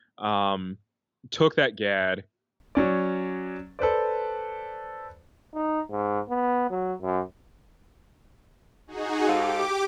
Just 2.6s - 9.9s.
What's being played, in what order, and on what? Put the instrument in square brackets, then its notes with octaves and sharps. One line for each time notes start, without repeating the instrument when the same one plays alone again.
[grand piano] F#3 C#4 D5
A4 B4 C5 D5
[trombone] D#4
G#2
B3
F#3
F#2
[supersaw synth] D#4 F#4 G#4
[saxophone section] G#2 A4 F5 [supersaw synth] G4 D6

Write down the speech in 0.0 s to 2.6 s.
um, took that gag,